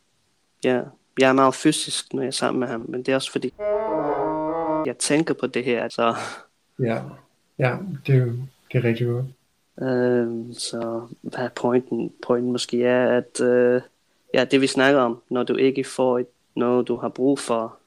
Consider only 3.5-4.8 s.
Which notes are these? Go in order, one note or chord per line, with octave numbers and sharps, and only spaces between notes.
G#3
A3
D#3
D3
C#3
D#3
E3
D#3